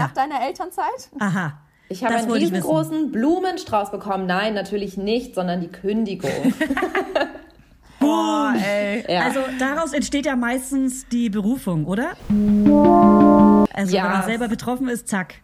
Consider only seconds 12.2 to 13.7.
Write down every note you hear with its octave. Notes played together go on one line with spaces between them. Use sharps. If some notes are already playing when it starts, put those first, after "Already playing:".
G#3
G#3
D4
F4
G#3
D4
G#3